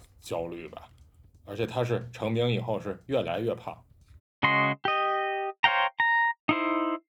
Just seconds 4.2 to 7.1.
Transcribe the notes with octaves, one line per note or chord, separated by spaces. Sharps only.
C#3 G#3 F#4 D#5 C6
G4 D#5
C5 C#5 F5 G5 A#5
A#5
D#4 E4 C5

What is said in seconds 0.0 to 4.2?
焦虑吧，而且她是成名以后是越来越胖，